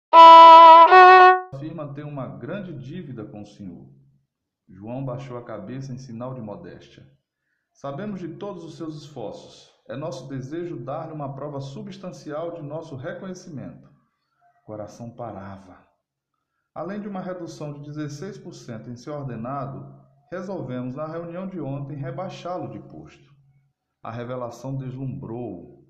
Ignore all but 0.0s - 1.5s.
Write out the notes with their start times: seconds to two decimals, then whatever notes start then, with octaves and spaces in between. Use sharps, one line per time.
0.15 E4
0.89 F#4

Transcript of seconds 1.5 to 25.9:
firma tem uma grande dívida com o senhor. João baixou a cabeça em sinal de modéstia. Sabemos de todos os seus esforços. É nosso desejo dar-lhe uma prova substancial de nosso reconhecimento. O coração parava. Além de uma redução de 16% em seu ordenado, resolvemos na reunião de ontem rebaixá-lo de posto. A revelação deslumbrou,